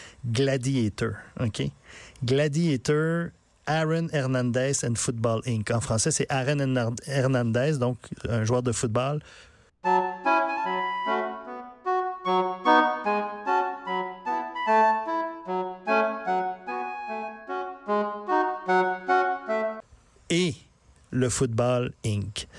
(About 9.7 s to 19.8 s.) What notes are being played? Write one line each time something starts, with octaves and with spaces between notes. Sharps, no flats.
F#3 A5
C#4 E4 G#5
G#5
A5
F#3 B5
A3 C#4 F#4
B3
F#4
F#3 C#6
B3 D#4 C#6
G#3 G#5
C#4 F#4 A5
F#3 B5
B3 E4 A5
B5
A3 A5
E4
F#3
A3 C#4 G#5
F#3 F#5
B3 F#4 G#5
A3
C#4 F#4
G#3
D#4 F#4
F#3 F#5
C#4 F#4 F#5
A3 E5